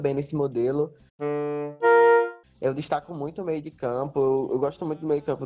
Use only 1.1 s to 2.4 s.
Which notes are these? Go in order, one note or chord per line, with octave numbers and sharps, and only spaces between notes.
D3
F4 A#4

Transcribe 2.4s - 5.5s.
Eu destaco muito o meio de campo, eu, eu gosto muito do meio de campo